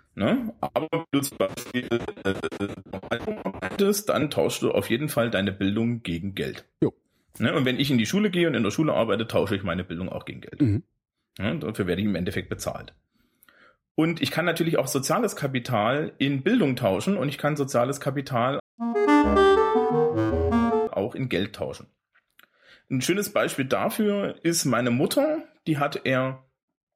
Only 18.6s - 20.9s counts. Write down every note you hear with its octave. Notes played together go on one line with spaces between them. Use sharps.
A#3
G#4
D4
C#2
G4
A4
B3
D#3
A2
E2
A#3
A4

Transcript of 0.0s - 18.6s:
Ne? Aber wenn du zum Beispiel äh, dann tauschst du auf jeden Fall deine Bildung gegen Geld. Jo. Ne? Und wenn ich in die Schule gehe und in der Schule arbeite, tausche ich meine Bildung auch gegen Geld. Mhm. Ne? Dafür werde ich im Endeffekt bezahlt. Und ich kann natürlich auch soziales Kapital in Bildung tauschen und ich kann soziales Kapital